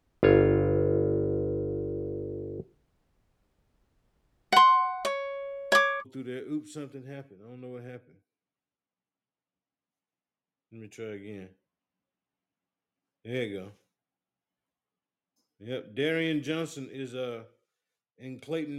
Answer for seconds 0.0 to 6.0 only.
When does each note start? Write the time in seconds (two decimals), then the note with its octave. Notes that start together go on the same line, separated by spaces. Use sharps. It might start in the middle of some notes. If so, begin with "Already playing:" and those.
0.23 G1 F4 C#5
4.52 F#5 C6
5.05 C#5
5.72 C#5 D6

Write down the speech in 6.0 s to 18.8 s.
go through there. Oops, something happened. I don't know what happened. Let me try again. There you go. Yep, Darian Johnson is uh in Clayton,